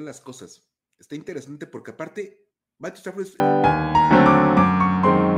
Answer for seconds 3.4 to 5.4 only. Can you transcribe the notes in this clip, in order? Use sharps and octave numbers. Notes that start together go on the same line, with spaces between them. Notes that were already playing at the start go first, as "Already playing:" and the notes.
Already playing: D3 G3 B3 D5 G5
D#2 G#5
A#5
D3 F#3 A3 C4
D6
F#2 D6
C#6
D#3 G#3 C4 C6